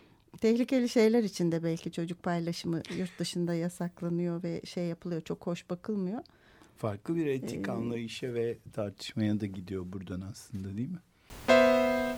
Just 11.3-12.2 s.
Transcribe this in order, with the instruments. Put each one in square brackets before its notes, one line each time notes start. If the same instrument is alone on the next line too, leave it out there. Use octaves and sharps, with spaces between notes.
[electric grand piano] B3 C5 E5